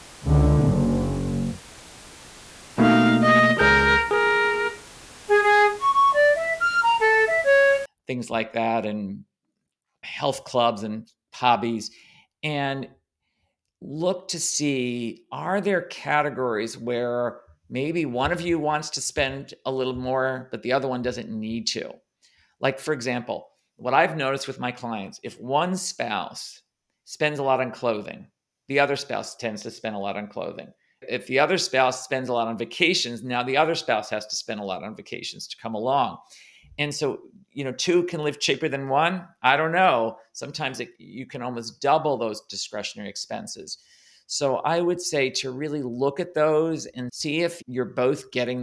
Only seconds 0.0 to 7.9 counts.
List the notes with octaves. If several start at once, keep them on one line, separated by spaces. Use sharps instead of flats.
C#2 D3
F#1
B2 A3 A#3 D#4 F5
D#5
C#2 G#4 A#4 G6
G#4 A#4
G#4
G#4
C#6
C#6
D5
E5
F6
A#5
A4
E5
C#5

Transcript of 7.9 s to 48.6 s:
things like that and health clubs and hobbies and look to see are there categories where maybe one of you wants to spend a little more but the other one doesn't need to like for example what i've noticed with my clients if one spouse spends a lot on clothing the other spouse tends to spend a lot on clothing if the other spouse spends a lot on vacations, now the other spouse has to spend a lot on vacations to come along. And so, you know, two can live cheaper than one. I don't know. Sometimes it, you can almost double those discretionary expenses. So I would say to really look at those and see if you're both getting